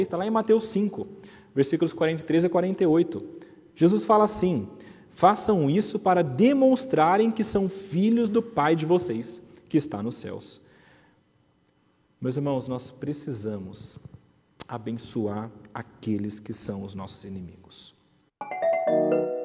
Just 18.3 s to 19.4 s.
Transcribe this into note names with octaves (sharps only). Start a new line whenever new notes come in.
G#5
F#5
E5
F#5
D#3 F#3 A#3 D#4 D#5
B4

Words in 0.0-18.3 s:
Está lá em Mateus 5, versículos 43 a 48. Jesus fala assim: façam isso para demonstrarem que são filhos do Pai de vocês que está nos céus. Meus irmãos, nós precisamos abençoar aqueles que são os nossos inimigos.